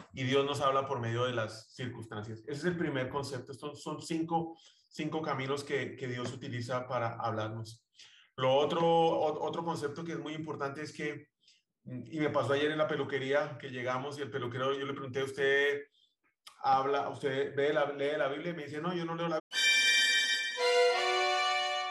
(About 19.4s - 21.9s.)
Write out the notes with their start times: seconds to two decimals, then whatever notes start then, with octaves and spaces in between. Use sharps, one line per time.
19.53 G6 A6 A#6 D7
20.57 B4 F5
20.92 F#4 D5